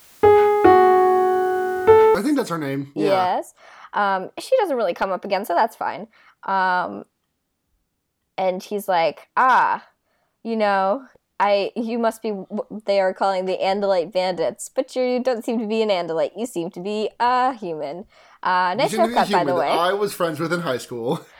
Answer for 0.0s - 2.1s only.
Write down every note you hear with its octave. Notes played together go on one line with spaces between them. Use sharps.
G#4
F#4
A4